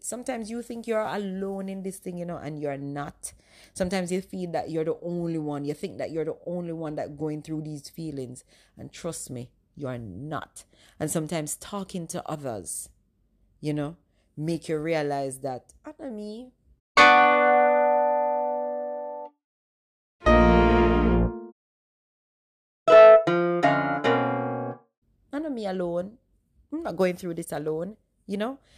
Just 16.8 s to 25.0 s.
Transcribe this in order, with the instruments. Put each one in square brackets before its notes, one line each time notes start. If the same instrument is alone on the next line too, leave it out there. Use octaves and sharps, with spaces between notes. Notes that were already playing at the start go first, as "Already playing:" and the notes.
[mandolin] B3 D4 F#5 C#6
[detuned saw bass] A#1 [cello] A3 A#3 [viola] F4 [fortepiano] D#5
[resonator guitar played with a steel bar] A4 B4 E5
F3
F2 D3 C#4 D#5 F5
B2 A#3 C4 C#4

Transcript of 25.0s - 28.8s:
Ah, I know me alone. I'm not going through this alone, you know?